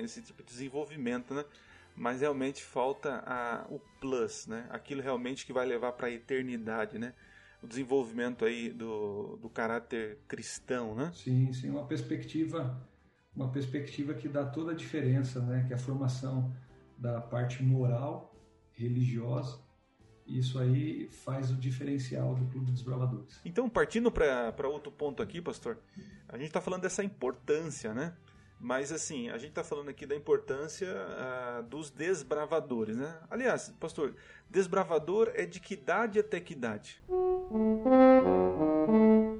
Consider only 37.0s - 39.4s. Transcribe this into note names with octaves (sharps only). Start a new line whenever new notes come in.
F#4
A3
C4
F#2
D#3
A3